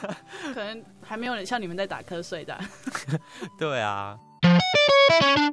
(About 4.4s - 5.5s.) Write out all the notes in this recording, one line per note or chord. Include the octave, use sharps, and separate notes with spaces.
F3
F#5
D5
C#5
E4
C#4
D4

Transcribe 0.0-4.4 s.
可能还没有人像你们在打瞌睡的。对啊。